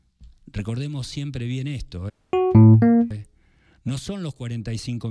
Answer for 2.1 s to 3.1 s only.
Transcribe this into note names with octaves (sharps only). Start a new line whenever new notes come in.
F#4
A2
A#3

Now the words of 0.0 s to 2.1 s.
recordemos siempre bien esto,